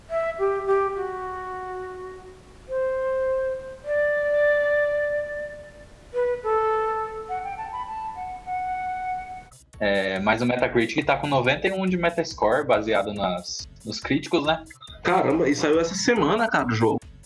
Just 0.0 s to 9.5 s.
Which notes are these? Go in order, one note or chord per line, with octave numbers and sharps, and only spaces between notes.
E5
G4
G4
F#4
C5
D5
B4
A4
F#5
G5
A5
B5
A5
F#5
F#5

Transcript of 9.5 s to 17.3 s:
É, mas o Metacritic tá com 91 de Metascore, baseado nas, nos críticos, né? Caramba, e saiu essa semana, cara, o jogo.